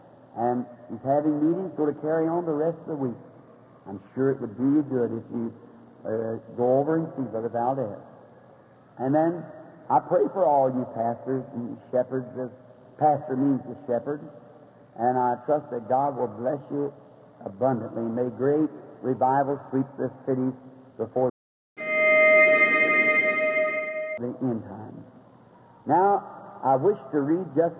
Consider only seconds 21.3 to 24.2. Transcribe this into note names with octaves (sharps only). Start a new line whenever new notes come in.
D#5 C7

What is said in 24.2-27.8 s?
the end times. Now, I wish to read just